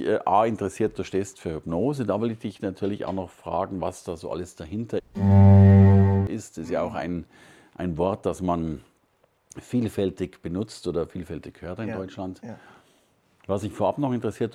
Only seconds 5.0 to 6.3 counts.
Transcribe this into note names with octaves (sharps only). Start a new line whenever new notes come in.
G2